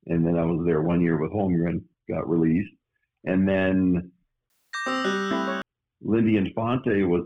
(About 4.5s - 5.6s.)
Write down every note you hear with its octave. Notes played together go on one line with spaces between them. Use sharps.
D6 G6 A#6
C4 D#6 E6 F7
G3 F#6
A3 C4 E4
C#5